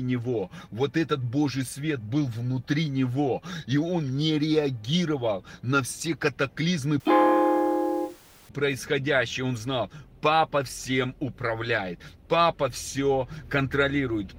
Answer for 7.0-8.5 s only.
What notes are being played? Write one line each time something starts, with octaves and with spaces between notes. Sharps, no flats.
D#4 F4 G#4 C5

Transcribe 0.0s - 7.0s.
него. Вот этот Божий свет был внутри него, и он не реагировал на все катаклизмы